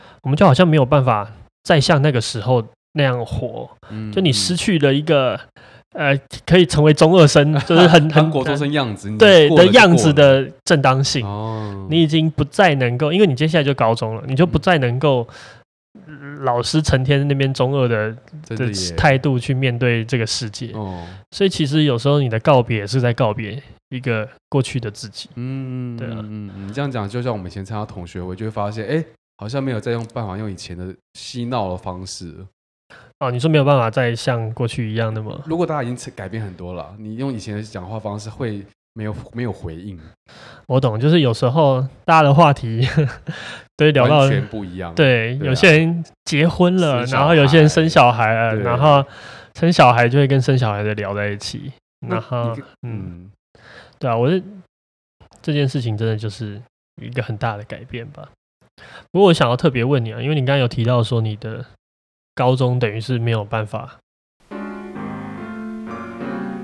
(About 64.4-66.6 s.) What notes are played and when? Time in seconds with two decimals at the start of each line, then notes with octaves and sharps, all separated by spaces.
64.51 G#3 C#4 D4 F4 F#4
64.95 D#2 G#2 D#3 C4
65.37 A3 F4
65.87 F#2 A#2 F4 D6
66.20 C#3 G3 A#3 C4 F#4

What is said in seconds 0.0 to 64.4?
我们就好像没有办法再像那个时候那样活，嗯，就你失去了一个呃，可以成为中二生， 就是很很国中生样子，对的样子的正当性，哦，你已经不再能够，因为你接下来就高中了，你就不再能够。老师成天那边中二的的态度去面对这个世界，哦，所以其实有时候你的告别是在告别一个过去的自己。嗯，对啊，嗯嗯，你这样讲，就像我们以前参加同学会，就会发现，哎，好像没有再用办法用以前的嬉闹的方式。哦，你说没有办法再像过去一样那么？如果大家已经改变很多了，你用以前的讲话方式会。没有没有回应，我懂，就是有时候大家的话题对聊到完全不一样。对，对啊、有些人结婚了，然后有些人生小孩了，对然后生小孩就会跟生小孩的聊在一起。然后，嗯，对啊，我是这件事情真的就是一个很大的改变吧。不过我想要特别问你啊，因为你刚刚有提到说你的高中等于是没有办法。